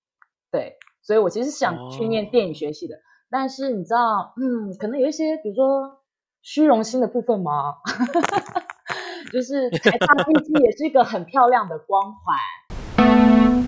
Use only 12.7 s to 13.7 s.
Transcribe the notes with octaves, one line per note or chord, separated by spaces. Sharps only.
A3 B3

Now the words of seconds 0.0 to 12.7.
对，所以我其实是想去念电影学系的。但是你知道，嗯，可能有一些，比如说虚荣心的部分嘛，就是台大毕竟也是一个很漂亮的光环，